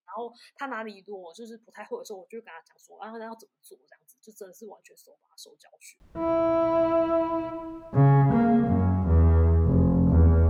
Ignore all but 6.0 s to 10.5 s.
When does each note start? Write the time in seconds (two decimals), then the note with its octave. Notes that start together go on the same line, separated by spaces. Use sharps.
6.18 E4
7.94 C#3
8.32 A#3
8.67 F#2
9.06 E2
9.65 F1
10.10 E2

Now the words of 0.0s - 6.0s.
然后他哪里多就是不太会的时候，我就跟他讲说，然后他要怎么做这样子，就真的是完全手把手教学。